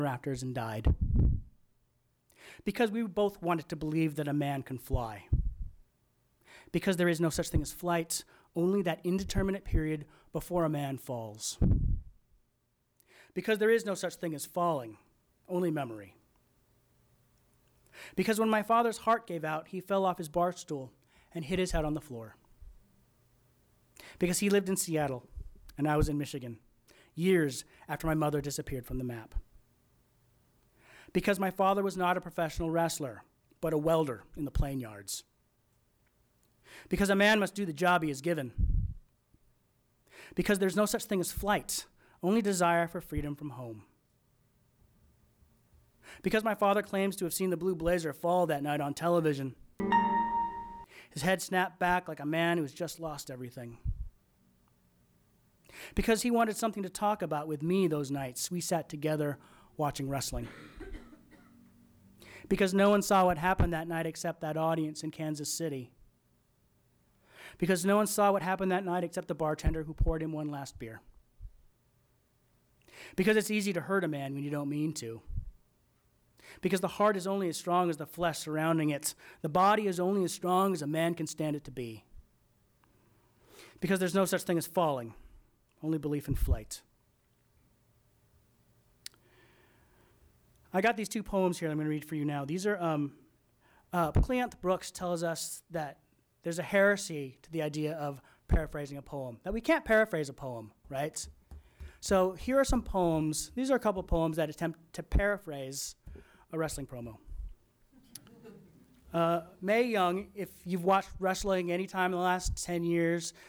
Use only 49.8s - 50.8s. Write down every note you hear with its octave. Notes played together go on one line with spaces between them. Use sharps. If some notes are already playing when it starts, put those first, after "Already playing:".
Already playing: A2 G3
A#5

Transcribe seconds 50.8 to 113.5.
his head snapped back like a man who has just lost everything. Because he wanted something to talk about with me those nights, we sat together watching wrestling because no one saw what happened that night except that audience in Kansas City. Because no one saw what happened that night except the bartender who poured him one last beer. Because it's easy to hurt a man when you don't mean to. Because the heart is only as strong as the flesh surrounding it. The body is only as strong as a man can stand it to be. Because there's no such thing as falling, only belief in flight. I got these two poems here I'm going to read for you now. These are, um, uh, Cleanth Brooks tells us that there's a heresy to the idea of paraphrasing a poem, that we can't paraphrase a poem, right? So here are some poems. These are a couple poems that attempt to paraphrase a wrestling promo. Uh, Mae Young, if you've watched wrestling any time in the last 10 years,